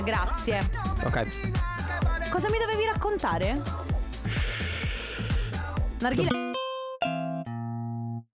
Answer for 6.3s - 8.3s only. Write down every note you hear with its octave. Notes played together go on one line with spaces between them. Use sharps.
B3 F4
C5
E3 C4 E5 F5
A#2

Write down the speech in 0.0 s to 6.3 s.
grazie. Ok. Cosa mi dovevi raccontare? Narghilè?